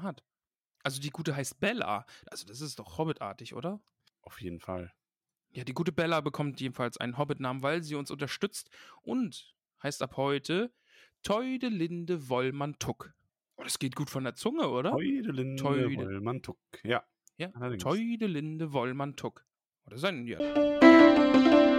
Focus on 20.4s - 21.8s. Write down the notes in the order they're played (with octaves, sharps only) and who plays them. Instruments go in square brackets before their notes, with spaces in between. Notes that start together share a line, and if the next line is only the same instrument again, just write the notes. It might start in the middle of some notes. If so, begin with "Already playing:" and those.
Already playing: [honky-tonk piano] D4
D4
[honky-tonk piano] C4 [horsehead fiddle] E4
[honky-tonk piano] D4
D4
C4
E4
D4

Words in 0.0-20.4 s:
hat. Also die gute heißt Bella. Also das ist doch Hobbitartig, oder? Auf jeden Fall. Ja, die gute Bella bekommt jedenfalls einen Hobbit-Namen, weil sie uns unterstützt und heißt ab heute Teudelinde Wollmann Tuck. Oh, das geht gut von der Zunge, oder? Teudelinde Teude. Wollmann Tuck. Ja. Ja, allerdings. Teudelinde Wollmann Tuck. Oh, das ist ein, ja,